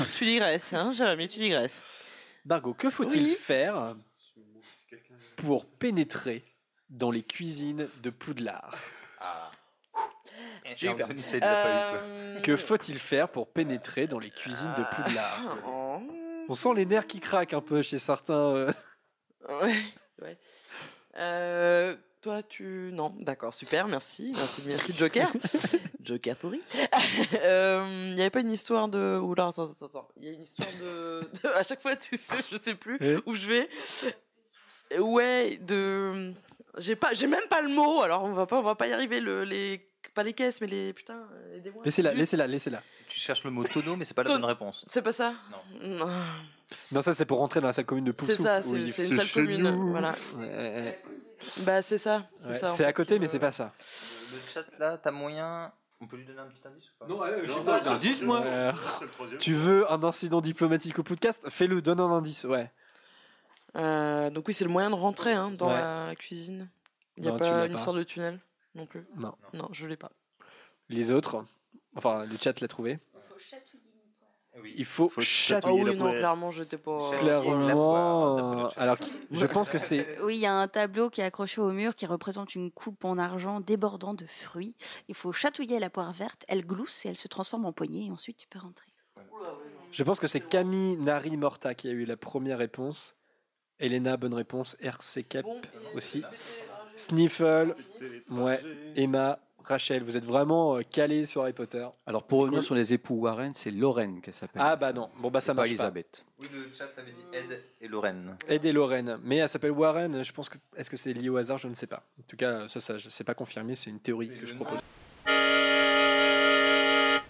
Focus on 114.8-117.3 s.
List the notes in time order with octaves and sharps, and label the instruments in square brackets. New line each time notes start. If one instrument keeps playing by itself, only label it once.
[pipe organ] C#4 G#4 A#4 D5 D#5